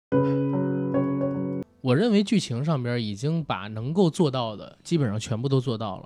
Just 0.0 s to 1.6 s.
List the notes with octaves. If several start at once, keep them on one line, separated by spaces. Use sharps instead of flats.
C#3 B4
F#3
C#3 C#5
C#5
F#3